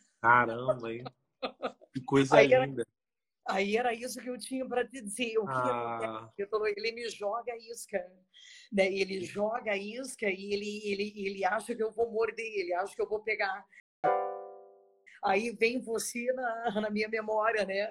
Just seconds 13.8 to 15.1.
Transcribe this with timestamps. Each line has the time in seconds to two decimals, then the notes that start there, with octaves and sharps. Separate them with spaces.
14.04 G4 B4 C5 D5 F5 F#5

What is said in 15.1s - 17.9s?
Aí vem você na, na minha memória, né?